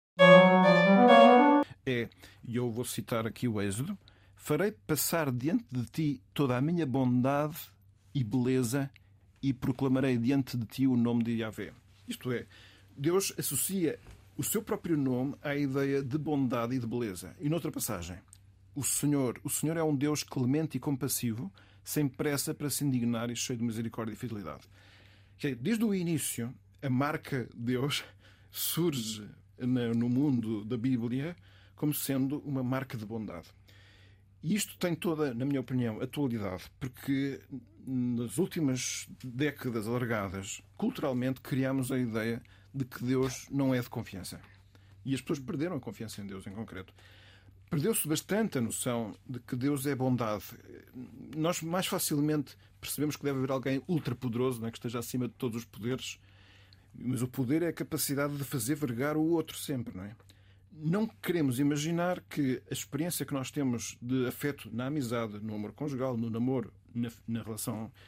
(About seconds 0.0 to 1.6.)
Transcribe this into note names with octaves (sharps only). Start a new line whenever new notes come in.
F3 C#5
F#3
F#3
F3 D5
G3
B3
A#3 C#5
B3
D4